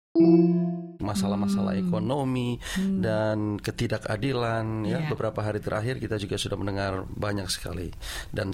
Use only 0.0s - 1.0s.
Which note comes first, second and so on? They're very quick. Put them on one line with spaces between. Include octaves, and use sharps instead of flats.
E4 F3 F4